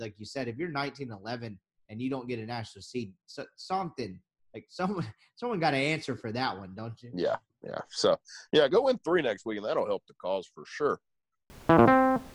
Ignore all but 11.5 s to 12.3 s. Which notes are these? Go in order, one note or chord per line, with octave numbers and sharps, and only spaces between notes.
E3
A#2
C4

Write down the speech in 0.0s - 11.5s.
Like you said, if you're 19-11 and you don't get a national seed, so, something like someone, someone got to answer for that one, don't you? Yeah, yeah. So, yeah, go win three next week, and that'll help the cause for sure.